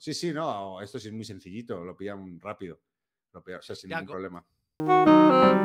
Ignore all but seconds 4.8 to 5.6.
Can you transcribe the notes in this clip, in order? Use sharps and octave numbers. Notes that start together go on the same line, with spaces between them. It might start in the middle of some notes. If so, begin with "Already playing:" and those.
Already playing: D#3
F#4
F#3 D#4
C4
G3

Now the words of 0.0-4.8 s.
Sí, sí, no, esto sí es muy sencillito, lo pillan rápido, lo pillan, o sea, sin Ya, ningún problema.